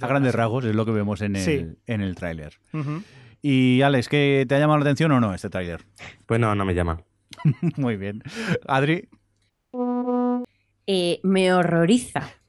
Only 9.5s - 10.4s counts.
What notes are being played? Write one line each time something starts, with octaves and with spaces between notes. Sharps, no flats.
B3
B3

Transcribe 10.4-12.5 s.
Eh, me horroriza.